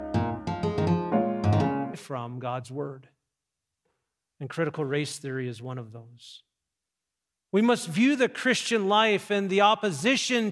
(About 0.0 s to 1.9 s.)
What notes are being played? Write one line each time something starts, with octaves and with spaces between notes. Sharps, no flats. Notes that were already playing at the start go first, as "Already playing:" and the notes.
Already playing: C#2 D#4
A#2
F3
G#3
D#3
F3
A#2 G#3 F4 C#5
G#2
D#3
C#3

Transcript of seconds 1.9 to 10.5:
from God's Word. And critical race theory is one of those. We must view the Christian life and the opposition